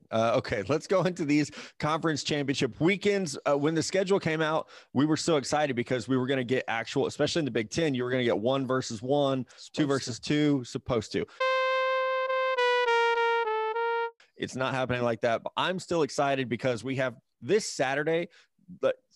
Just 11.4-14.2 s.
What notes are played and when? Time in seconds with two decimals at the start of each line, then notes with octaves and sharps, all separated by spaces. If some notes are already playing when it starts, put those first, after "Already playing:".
Already playing: C5
12.28 C5
12.57 B4
12.86 A#4
13.16 A#4
13.45 A4
13.74 A#4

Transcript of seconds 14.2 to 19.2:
It's not happening like that. But I'm still excited because we have this Saturday, but